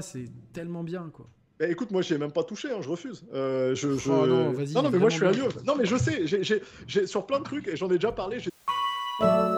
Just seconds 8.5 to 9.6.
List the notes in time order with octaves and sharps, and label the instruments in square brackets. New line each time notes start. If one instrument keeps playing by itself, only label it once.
[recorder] B5 [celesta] C#6
[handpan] F#3 D5 E5 [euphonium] A3 [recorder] E6